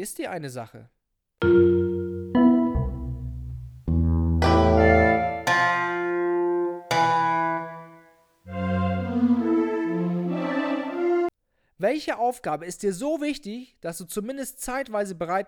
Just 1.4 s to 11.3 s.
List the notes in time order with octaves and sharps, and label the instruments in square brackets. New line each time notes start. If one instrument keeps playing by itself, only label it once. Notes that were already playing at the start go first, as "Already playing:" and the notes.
[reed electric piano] F#2 A#4 [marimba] F4
[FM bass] B3 [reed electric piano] E4 E5 B5
[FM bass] C2 [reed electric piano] B2
[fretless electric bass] E2
[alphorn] A2 [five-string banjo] E4 G4 B4
[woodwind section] A4 D5 F5
[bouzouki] F3
E3
[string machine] F#2 C5 F5
A#3 B3
E4 A4
F3
C4 C#4 D#4 D5 E5 A5
F4 F5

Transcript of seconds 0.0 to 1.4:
ist dir eine Sache?